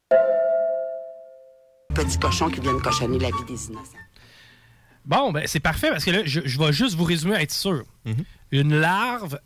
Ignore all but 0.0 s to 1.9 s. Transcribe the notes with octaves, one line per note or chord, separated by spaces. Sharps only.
C5 E5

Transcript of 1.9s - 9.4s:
petits cochons qui viennent cochonner la vie des innocents. Bon, ben c'est parfait parce que là, je, je vais juste vous résumer à être sûr. Une larve